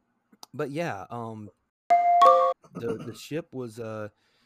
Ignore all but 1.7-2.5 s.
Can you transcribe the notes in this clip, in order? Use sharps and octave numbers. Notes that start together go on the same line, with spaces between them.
F5
C#6
C5 D6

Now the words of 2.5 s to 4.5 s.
the the ship was uh,